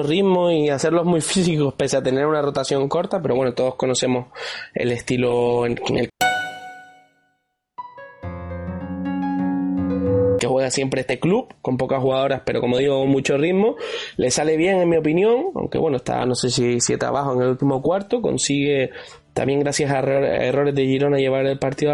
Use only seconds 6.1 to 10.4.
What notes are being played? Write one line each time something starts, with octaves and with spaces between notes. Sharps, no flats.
F#5
B5
C#5
F2
C5
F#3
C#4
C#4
G#5
F#3
F2
B4
G#2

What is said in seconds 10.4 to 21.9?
que juega siempre este club, con pocas jugadoras, pero como digo, mucho ritmo. Le sale bien en mi opinión, aunque bueno, está no sé si siete abajo en el último cuarto, consigue también gracias a error- a errores de Girona llevar el partido